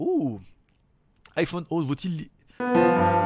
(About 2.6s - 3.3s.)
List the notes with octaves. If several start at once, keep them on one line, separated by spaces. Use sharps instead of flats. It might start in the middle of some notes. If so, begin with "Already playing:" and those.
Already playing: B3
F3
G2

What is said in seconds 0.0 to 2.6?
Ouh iPhone 11 vaut-il